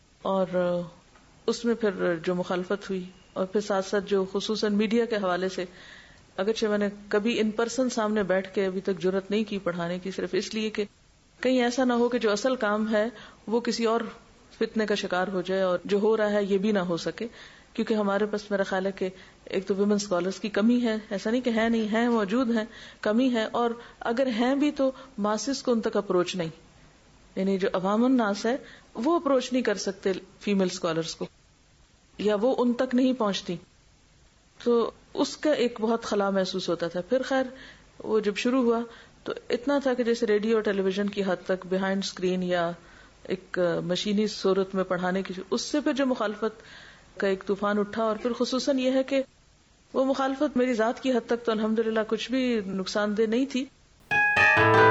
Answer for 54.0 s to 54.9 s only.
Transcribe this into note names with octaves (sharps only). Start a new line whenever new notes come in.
G#5
D5 D#5 G#5 A5
A2
G4 B4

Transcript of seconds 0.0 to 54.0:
اور اس میں پھر جو مخالفت ہوئی اور پھر ساتھ ساتھ جو خصوصاً میڈیا کے حوالے سے اگرچہ میں نے کبھی ان پرسن سامنے بیٹھ کے ابھی تک ضرورت نہیں کی پڑھانے کی صرف اس لیے کہ کہیں ایسا نہ ہو کہ جو اصل کام ہے وہ کسی اور فتنے کا شکار ہو جائے اور جو ہو رہا ہے یہ بھی نہ ہو سکے کیونکہ ہمارے پاس میرا خیال ہے کہ ایک تو ویمن اسکالرس کی کمی ہے ایسا نہیں کہ ہے نہیں ہے موجود ہیں کمی ہے اور اگر ہیں بھی تو ماسز کو ان تک اپروچ نہیں یعنی جو عوام الناس ہے وہ اپروچ نہیں کر سکتے فیمل اسکالرس کو یا وہ ان تک نہیں پہنچتی تو اس کا ایک بہت خلا محسوس ہوتا تھا پھر خیر وہ جب شروع ہوا تو اتنا تھا کہ جیسے ریڈیو اور ٹیلی ویژن کی حد تک بہائنڈ اسکرین یا ایک مشینی صورت میں پڑھانے کی اس سے پھر جو مخالفت کا ایک طوفان اٹھا اور پھر خصوصاً یہ ہے کہ وہ مخالفت میری ذات کی حد تک تو الحمد للہ کچھ بھی نقصان دہ نہیں تھی